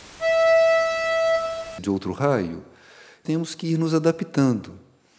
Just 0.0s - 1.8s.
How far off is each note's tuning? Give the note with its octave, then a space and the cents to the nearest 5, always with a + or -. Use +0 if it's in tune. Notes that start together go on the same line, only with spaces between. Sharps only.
E5 -10